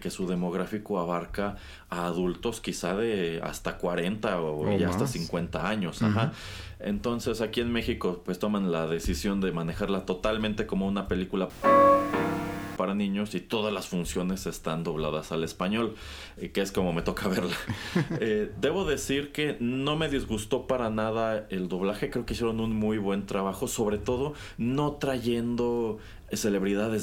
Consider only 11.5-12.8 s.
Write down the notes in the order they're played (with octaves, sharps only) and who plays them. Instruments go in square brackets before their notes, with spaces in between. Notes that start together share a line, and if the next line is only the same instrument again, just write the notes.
[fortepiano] G2 D3 G3 B3 E4 [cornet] C#5
[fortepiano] G2 E3 G3 A#3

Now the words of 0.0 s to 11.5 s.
que su demográfico abarca a adultos quizá de hasta 40 o, ya hasta 50 años. Ajá. Entonces aquí en México pues toman la decisión de manejarla totalmente como una película